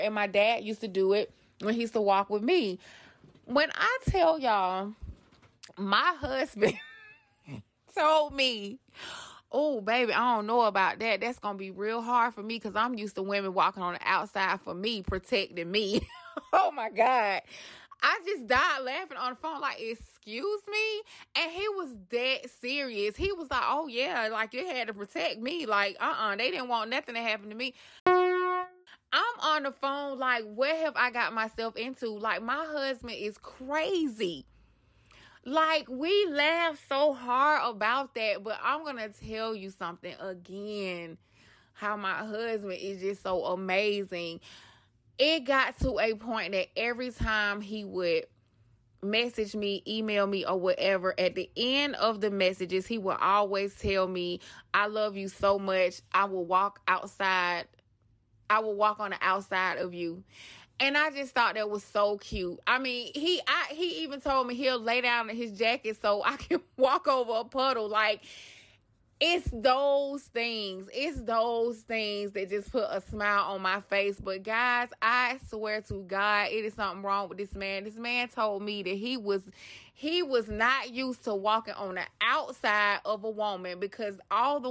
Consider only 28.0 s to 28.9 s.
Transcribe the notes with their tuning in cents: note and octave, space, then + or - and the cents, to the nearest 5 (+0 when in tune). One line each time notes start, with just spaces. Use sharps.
F#4 -35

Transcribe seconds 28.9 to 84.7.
I'm on the phone, like, where have I got myself into? Like, my husband is crazy. Like, we laugh so hard about that, but I'm to tell you something again how my husband is just so amazing. It got to a point that every time he would message me, email me, or whatever, at the end of the messages, he will always tell me, I love you so much. I will walk outside. I will walk on the outside of you. And I just thought that was so cute. I mean, he I he even told me he'll lay down in his jacket so I can walk over a puddle. Like it's those things. It's those things that just put a smile on my face. But guys, I swear to God, it is something wrong with this man. This man told me that he was he was not used to walking on the outside of a woman because all the